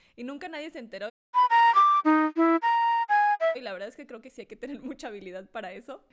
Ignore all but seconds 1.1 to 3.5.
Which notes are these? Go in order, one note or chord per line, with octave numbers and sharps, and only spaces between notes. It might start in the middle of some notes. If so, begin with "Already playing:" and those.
B5
A#5
D6
D#4
E4
A#5
G#5
E5